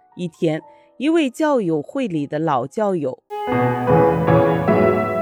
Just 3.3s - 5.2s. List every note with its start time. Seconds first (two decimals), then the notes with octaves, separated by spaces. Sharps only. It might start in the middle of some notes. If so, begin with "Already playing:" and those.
Already playing: G#4
3.47 B2 B3
3.87 E2 C#3 E3 B4
4.27 E2 C#3 E3 C#5
4.67 G#2 F#3 B3 E5